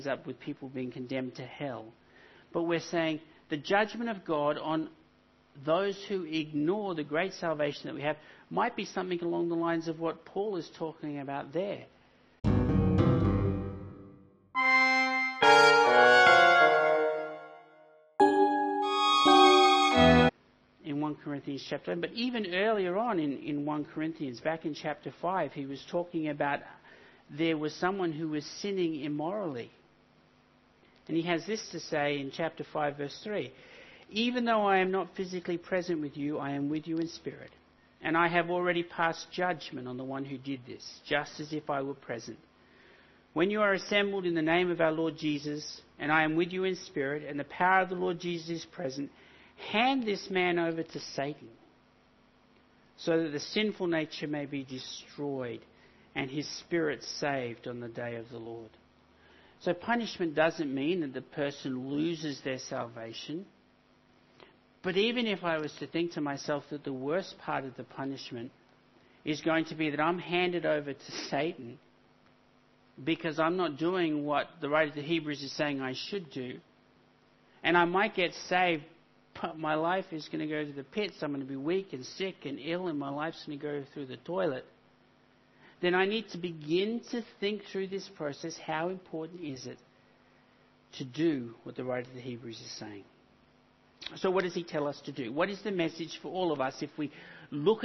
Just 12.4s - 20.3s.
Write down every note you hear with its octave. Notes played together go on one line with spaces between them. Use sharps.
G#1 C#2 G2 B2
C2 F#2 D#3
G#2 C3 E3 F3
F#1 G2
C4 C6
D3 A#4 G#5
B2 C#5 F#5
F3 F5
D#3
D4 G4 G#5
C#6 D#6
D4 F#4 G5
E2 B3 E5